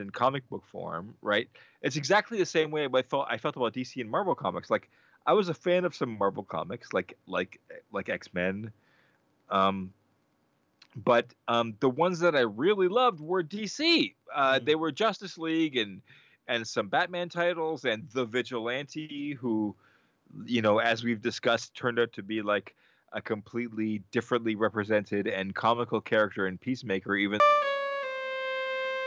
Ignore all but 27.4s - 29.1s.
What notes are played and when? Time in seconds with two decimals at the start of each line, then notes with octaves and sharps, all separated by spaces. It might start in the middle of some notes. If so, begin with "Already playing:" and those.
Already playing: D5
27.64 C#5
28.03 C5